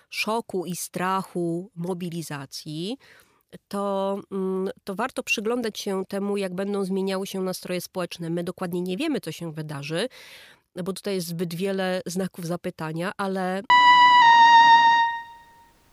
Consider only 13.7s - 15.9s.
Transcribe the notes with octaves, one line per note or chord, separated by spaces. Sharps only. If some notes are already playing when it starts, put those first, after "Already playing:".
Already playing: B5
A#5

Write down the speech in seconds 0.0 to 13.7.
szoku i strachu mobilizacji, to, mm, to warto przyglądać się temu, jak będą zmieniały się nastroje społeczne. My dokładnie nie wiemy, co się wydarzy, bo tutaj jest zbyt wiele znaków zapytania, ale